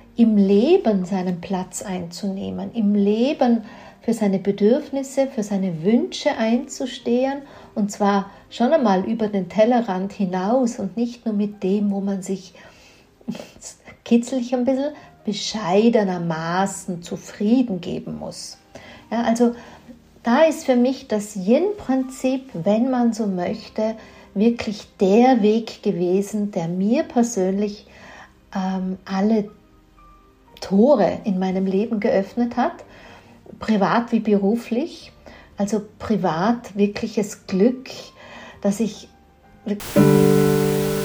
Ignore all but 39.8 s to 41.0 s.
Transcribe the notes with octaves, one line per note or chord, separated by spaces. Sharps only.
D3 G3